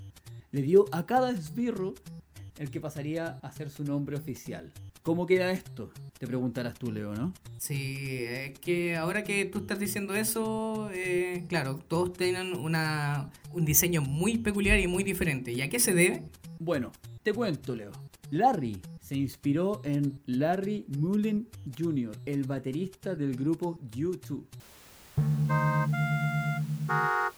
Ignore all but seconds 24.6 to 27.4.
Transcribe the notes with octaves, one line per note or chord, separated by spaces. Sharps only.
D3 D#3 A3
D#4 C5
F5
F#4 G#4 A#4